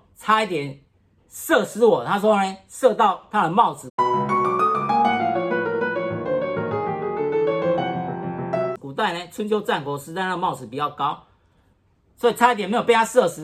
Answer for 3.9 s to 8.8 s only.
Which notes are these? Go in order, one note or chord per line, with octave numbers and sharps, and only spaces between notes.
B2 B5
C#2
B2 C#6
F#3 D6
A3 D#6
C#2 D6
A#3 G#5
A2 F#5
F3 F5
F3 C#5
A2 B4
F3 A#4
A2 B4
F3 C#5
D#2
D3 C5
F#3 C#5
D#2 A#4
D#2 G#4
D#2 G4
F#3 G#4
D3 A4
E3 A4
E3 C#5
F2 C5
C3 F#5
F2
C3
F2
C3
F#3 E5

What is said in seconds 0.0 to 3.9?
差一点射死我。”他说呢，射到他的帽子。